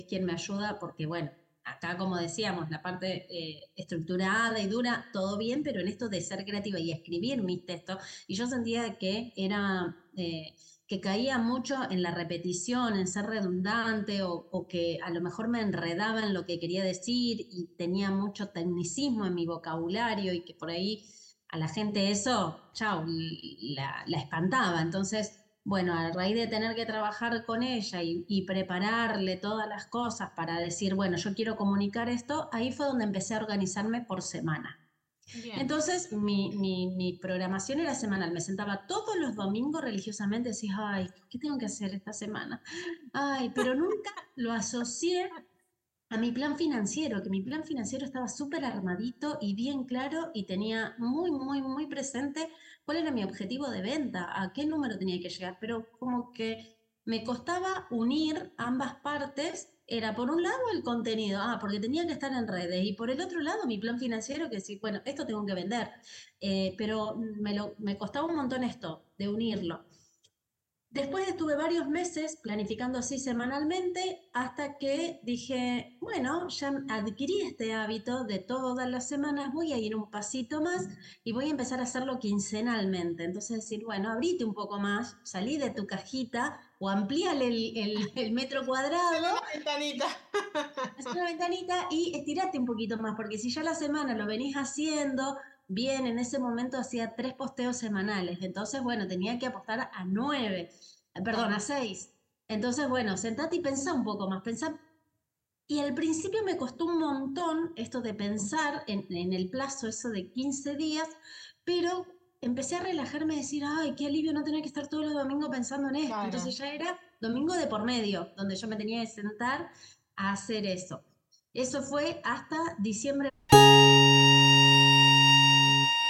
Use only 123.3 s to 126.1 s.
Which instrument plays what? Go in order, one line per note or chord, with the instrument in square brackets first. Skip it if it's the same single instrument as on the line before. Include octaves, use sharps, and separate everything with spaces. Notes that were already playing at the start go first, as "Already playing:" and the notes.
[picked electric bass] C#3 [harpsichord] G#4 [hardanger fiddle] A#5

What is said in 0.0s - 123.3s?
quien me ayuda porque, bueno, acá, como decíamos, la parte eh, estructurada y dura, todo bien, pero en esto de ser creativa y escribir mis textos, y yo sentía que era... Eh, que caía mucho en la repetición, en ser redundante o, que a lo mejor me enredaba en lo que quería decir y tenía mucho tecnicismo en mi vocabulario y que por ahí a la gente eso, chao, la, la espantaba. Entonces, bueno, a raíz de tener que trabajar con ella y, prepararle todas las cosas para decir, bueno, yo quiero comunicar esto, ahí fue donde empecé a organizarme por semana. Entonces, mi, mi, programación era semanal. Me sentaba todos los domingos religiosamente y decía, ay, ¿qué tengo que hacer esta semana? Ay, pero nunca lo asocié a mi plan financiero, que mi plan financiero estaba súper armadito y bien claro y tenía muy, muy, muy presente cuál era mi objetivo de venta, a qué número tenía que llegar, pero como que me costaba unir ambas partes. Era por un lado el contenido, ah, porque tenía que estar en redes, y por el otro lado mi plan financiero, que sí, bueno, esto tengo que vender, eh, pero me, lo, me costaba un montón esto, de unirlo. Después estuve varios meses planificando así semanalmente hasta que dije, bueno, ya adquirí este hábito de todas las semanas, voy a ir un pasito más y voy a empezar a hacerlo quincenalmente. Entonces decir, bueno, abrite un poco más, salí de tu cajita o amplíale el, metro cuadrado. una ventanita. una ventanita y estirate un poquito más, porque si ya la semana lo venís haciendo, bien, en ese momento hacía tres posteos semanales, entonces, bueno, tenía que apostar a nueve, perdón, a seis. Entonces, bueno, sentate y pensá un poco más, pensá Y al principio me costó un montón esto de pensar en, el plazo, eso de 15 días, pero empecé a relajarme y decir, ay, qué alivio no tener que estar todos los domingos pensando en esto. Entonces ya era domingo de por medio, donde yo me tenía que sentar a hacer eso. Eso fue hasta diciembre